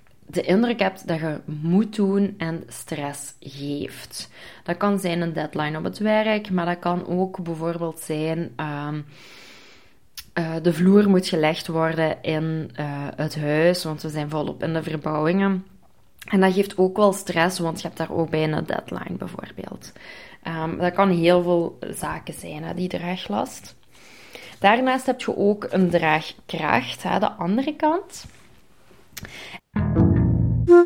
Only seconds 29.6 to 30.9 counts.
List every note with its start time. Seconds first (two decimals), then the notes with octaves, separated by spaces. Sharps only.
29.76 D#1 C2 G#3
29.96 F#2 A2 E3
30.15 A#1 E2
30.68 F4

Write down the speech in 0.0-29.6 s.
de indruk hebt dat je moet doen en stress geeft. Dat kan zijn een deadline op het werk, maar dat kan ook bijvoorbeeld zijn. Um, de vloer moet gelegd worden in uh, het huis, want we zijn volop in de verbouwingen. En dat geeft ook wel stress, want je hebt daar ook bij een deadline bijvoorbeeld. Um, dat kan heel veel zaken zijn, hè, die draaglast. Daarnaast heb je ook een draagkracht, hè, de andere kant.